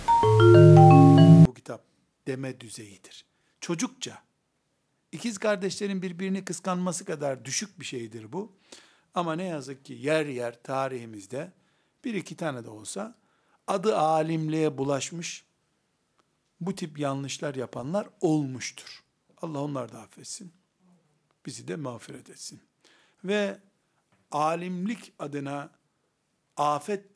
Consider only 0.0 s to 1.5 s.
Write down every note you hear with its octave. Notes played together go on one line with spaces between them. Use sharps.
A#5
A2
F4
D#3
G5
C#4
E3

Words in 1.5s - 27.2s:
bu kitap deme düzeyidir. Çocukça, ikiz kardeşlerin birbirini kıskanması kadar düşük bir şeydir bu. Ama ne yazık ki yer yer tarihimizde bir iki tane de olsa adı alimliğe bulaşmış bu tip yanlışlar yapanlar olmuştur. Allah onlar da affetsin. Bizi de mağfiret etsin. Ve alimlik adına afet